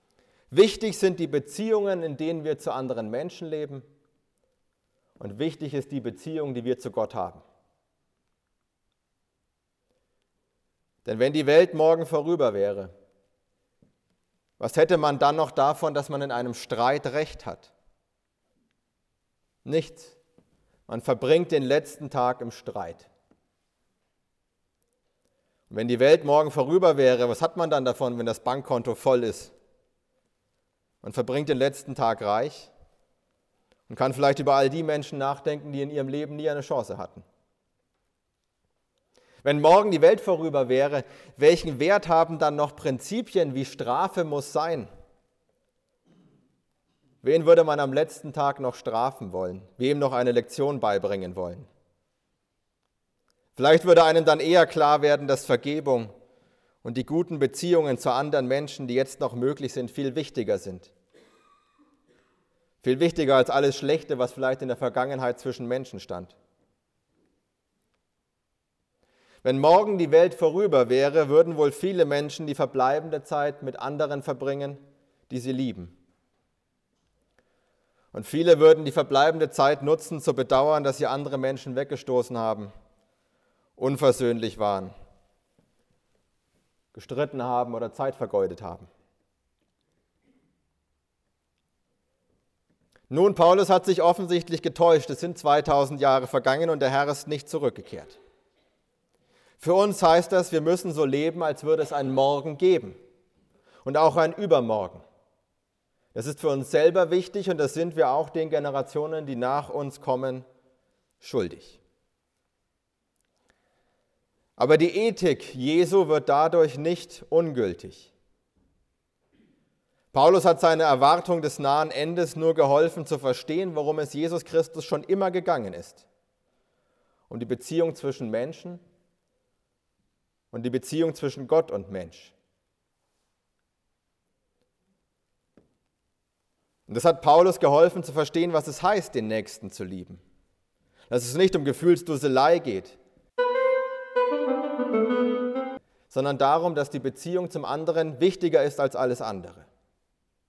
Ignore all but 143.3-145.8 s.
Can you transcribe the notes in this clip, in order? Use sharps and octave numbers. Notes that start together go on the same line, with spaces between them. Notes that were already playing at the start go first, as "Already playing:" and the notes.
B4
C5
B4
D4
C4
D4
B3
A3
B3
C4